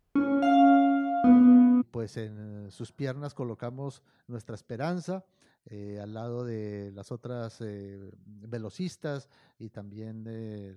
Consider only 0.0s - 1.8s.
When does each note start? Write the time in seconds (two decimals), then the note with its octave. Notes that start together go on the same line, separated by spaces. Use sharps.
0.15 C#4
0.42 F5
1.24 B3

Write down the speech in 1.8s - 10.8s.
pues en sus piernas colocamos nuestra esperanza eh, al lado de las otras eh, velocistas y también de